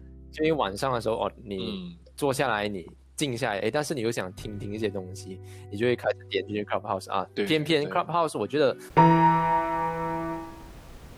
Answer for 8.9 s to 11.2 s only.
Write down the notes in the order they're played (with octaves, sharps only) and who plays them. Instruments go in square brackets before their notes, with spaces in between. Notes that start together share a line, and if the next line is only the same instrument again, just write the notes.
[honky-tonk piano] E3 A#5